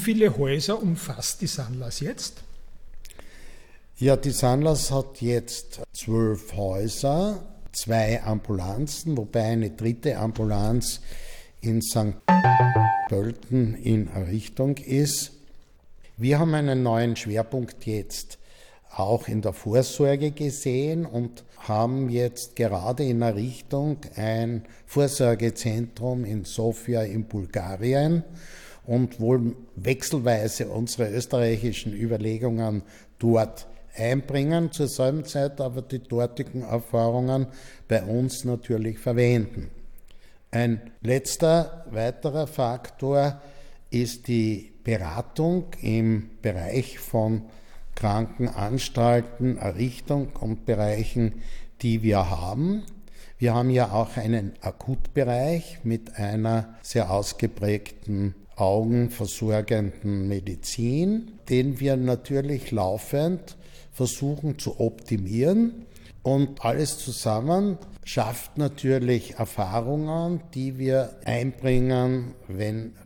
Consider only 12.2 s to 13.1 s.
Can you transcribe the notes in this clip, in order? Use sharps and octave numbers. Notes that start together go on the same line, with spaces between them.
F#3 A5
B2 G5
B2
A2